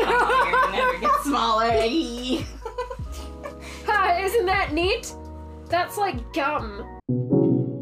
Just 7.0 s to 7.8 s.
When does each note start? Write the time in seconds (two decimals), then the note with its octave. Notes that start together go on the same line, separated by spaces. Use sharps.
7.09 B2
7.30 F#3 C#4 E4 G#4
7.49 B2